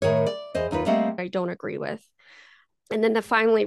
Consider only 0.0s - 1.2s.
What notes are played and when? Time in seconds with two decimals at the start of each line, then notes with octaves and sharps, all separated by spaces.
0.02 A2 D#3 A#4 C#5
0.26 D5
0.54 E2 C5 D#5
0.71 D#2 D#4 F4 B4
0.86 G3 A3 A#3 C4 D#5 F#5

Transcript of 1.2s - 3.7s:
I don't agree with. And then to finally